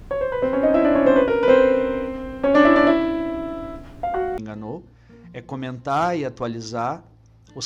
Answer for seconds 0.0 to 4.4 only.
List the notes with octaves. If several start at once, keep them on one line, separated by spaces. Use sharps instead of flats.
C#5
C5
B4
C4 C5
C#4 C#5
D#4 D#5
E4 E5
D4 D5
C#4 C#5
C4 C5
B4
A#4
B4
C4 C5
C#4 C#5
D4 D5
E4 E5
D4 D5
E4 E5
F5
F#4 F#5